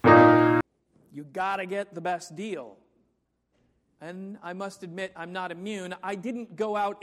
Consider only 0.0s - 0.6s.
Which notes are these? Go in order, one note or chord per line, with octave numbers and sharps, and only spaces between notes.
A#2 A#3 D#4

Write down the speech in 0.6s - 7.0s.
You got to get the best deal. And I must admit, I'm not immune. I didn't go out